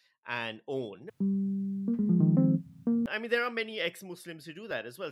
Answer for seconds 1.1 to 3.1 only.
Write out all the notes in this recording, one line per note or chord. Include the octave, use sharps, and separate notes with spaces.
G3
A#3
G#3
F3
D#3
C4
A#3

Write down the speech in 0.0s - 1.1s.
and own.